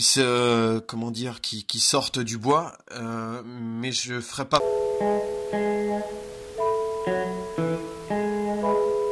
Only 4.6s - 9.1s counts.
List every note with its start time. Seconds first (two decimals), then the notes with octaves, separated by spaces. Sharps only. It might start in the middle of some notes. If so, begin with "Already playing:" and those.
Already playing: G#4 B4 E5 A5
5.01 G#3
5.53 G#3
6.56 A4 E5 B5
7.07 F#3
7.58 E3
8.10 G#3
8.61 G#4 B4 E5 B5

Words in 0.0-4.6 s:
se comment dire qui, qui sortent du bois. Mais je ferai pas